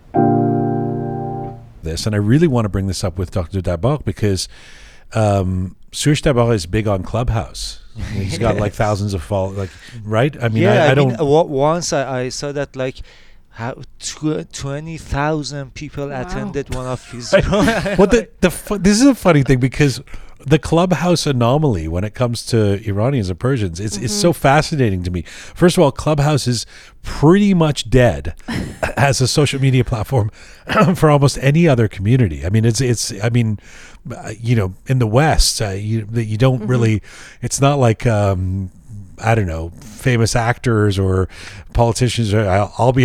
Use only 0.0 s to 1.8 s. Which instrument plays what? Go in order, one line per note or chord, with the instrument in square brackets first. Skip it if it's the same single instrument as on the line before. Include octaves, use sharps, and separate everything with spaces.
[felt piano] A#2 D3 G4 F5 G5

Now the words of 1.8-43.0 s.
this, and I really want to bring this up with Dr. Dabbagh because um, Soroush Dabbagh is big on Clubhouse. He's got like thousands of followers, like right. I mean, yeah, I, I, I, don't. mean, uh, once I, I saw that like how tw- twenty thousand people Wow. attended one of his. well, the, the fu- this is a funny thing because the clubhouse anomaly when it comes to Iranians and Persians it's it's so fascinating to me. First of all, Clubhouse is pretty much dead as a social media platform for almost any other community. I mean, it's it's I mean, uh, you know, in the West, uh, you you don't really. It's not like. Um, I don't know, famous actors or politicians. Or I'll, I'll be